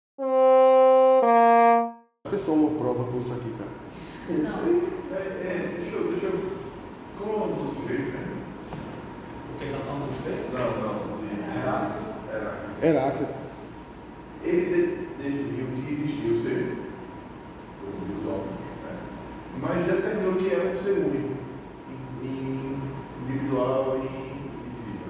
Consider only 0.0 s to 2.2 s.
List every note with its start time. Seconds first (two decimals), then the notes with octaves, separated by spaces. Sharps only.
0.20 C4
1.22 A#3